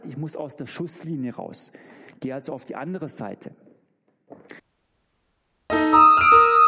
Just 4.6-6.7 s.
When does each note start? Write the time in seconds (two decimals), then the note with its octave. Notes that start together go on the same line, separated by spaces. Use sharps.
5.70 D#4 A4 D#5
5.93 A#5 D#6 E6
6.17 F6 D7
6.32 A#4